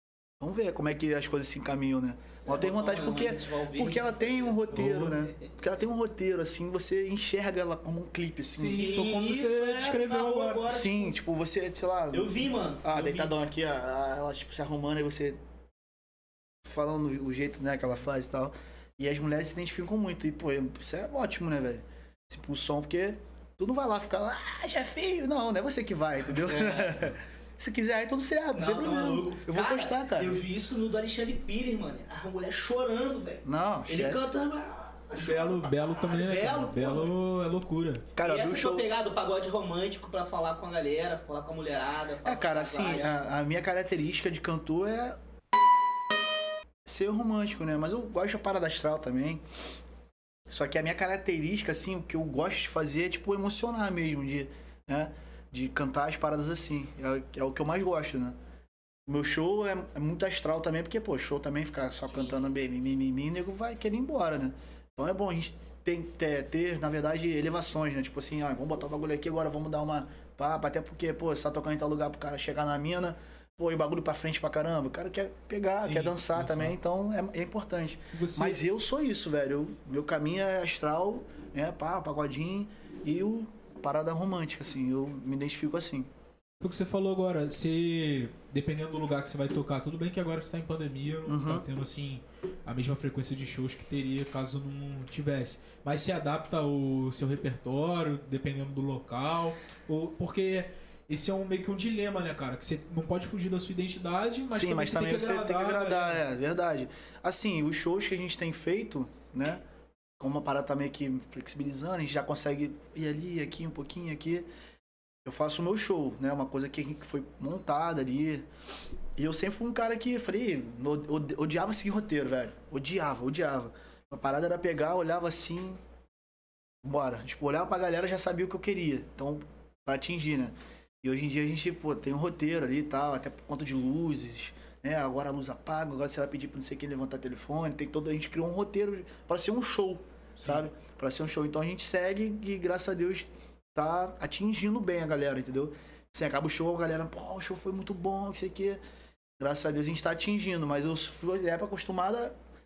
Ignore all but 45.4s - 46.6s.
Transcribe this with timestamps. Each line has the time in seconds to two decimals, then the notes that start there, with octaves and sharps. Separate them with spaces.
45.53 B5
46.10 D#5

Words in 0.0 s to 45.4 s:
Vamos ver como é que as coisas se encaminham, né? Eu tenho vontade porque, porque ela tem um roteiro, né? Porque ela tem um roteiro, assim, você enxerga ela como um clipe, assim. Sim, foi como você é, descreveu narrou agora. Sim, tipo, você, sei lá. Eu vi, mano. Ah, deitadão aqui, ó, ela tipo se arrumando e você falando o jeito né, que ela faz e tal. E as mulheres se identificam muito. E, pô, isso é ótimo, né, velho? Tipo, o som, porque tu não vai lá ficar lá, ah, chefinho. Não, não é você que vai, entendeu? Se quiser aí, tudo certo, não, tem Não, tá problema. maluco. Eu vou postar, cara. Eu vi isso no do Alexandre Pires, mano. A mulher chorando, velho. Não, Ele esquece. cantando. ah, Belo, Belo também, né? cara? Belo. Belo é loucura. Cara, e eu vi essa show. eu pegar do pagode romântico pra falar com a galera, falar com a mulherada. falar É, com cara, assim, a, a minha característica de cantor é